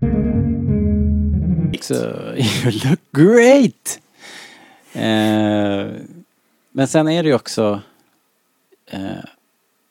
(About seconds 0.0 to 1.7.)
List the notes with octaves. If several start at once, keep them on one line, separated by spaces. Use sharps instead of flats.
C#2 C#3 A#3
G#3
A#3
F#2 C#3 A#3
D#2 C#3 G#3
D#2 C#3
F#2 C#3 F#3
D#3
F3
D#3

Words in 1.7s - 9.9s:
också... You look great! Eh, men sen är det ju också eh,